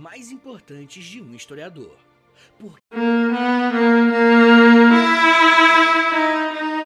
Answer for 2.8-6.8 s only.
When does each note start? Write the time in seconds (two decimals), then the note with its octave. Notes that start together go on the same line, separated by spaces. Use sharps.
2.93 A#3
3.32 B3
3.73 A#3
4.12 A#3
4.93 E4
6.12 D#4
6.53 D#4